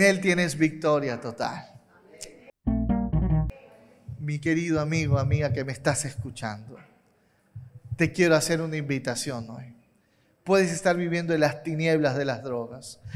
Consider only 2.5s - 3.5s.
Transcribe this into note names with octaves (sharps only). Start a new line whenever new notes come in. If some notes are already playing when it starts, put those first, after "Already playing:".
A#1 A3 C4
G3 A#3
A#1 D#3
F#3
D#3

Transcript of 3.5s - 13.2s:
Mi querido amigo, amiga que me estás escuchando, te quiero hacer una invitación hoy. Puedes estar viviendo en las tinieblas de las drogas.